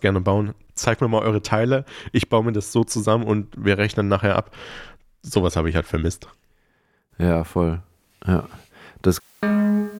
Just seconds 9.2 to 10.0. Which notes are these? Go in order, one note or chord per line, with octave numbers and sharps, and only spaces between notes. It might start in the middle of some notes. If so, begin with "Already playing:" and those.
G#3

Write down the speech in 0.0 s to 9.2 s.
gerne bauen. Zeig mir mal eure Teile, ich baue mir das so zusammen und wir rechnen nachher ab. Sowas habe ich halt vermisst. Ja, voll. Ja. Das